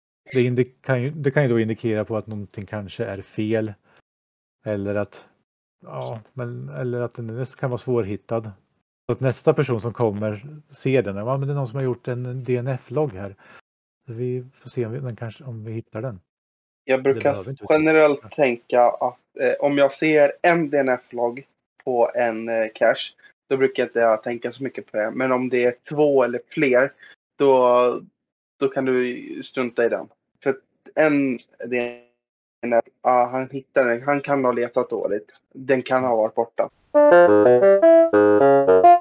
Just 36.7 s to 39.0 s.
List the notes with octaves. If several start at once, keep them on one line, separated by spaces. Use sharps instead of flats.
D4
F3
G#2
B2
G3
E4
G#2
C#3
F#2
F4